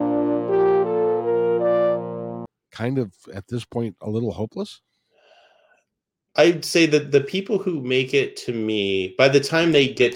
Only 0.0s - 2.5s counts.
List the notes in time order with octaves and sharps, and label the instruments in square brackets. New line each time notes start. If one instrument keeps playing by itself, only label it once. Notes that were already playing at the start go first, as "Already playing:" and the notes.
Already playing: [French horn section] A#2 F3 D4
G4
A4
A#4
D5